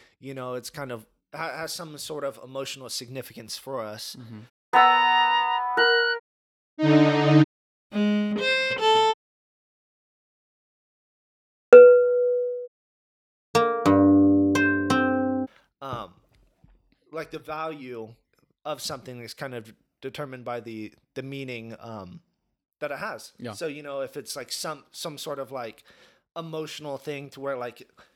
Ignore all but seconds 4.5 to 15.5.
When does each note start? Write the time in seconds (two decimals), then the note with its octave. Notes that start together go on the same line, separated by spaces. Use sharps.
4.73 B3 A#5 E6
5.77 A#4 F#6
6.77 D3 D#4
7.93 G#3
8.40 C5
8.80 A4
11.73 B4
13.55 A#3
13.86 G2
14.55 C5
14.90 C4